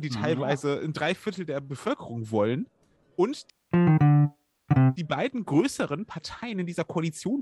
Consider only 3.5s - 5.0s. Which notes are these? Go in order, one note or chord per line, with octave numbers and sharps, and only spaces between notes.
F3
D#3
D3
D3
C3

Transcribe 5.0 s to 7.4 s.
die beiden größeren Parteien in dieser Koalition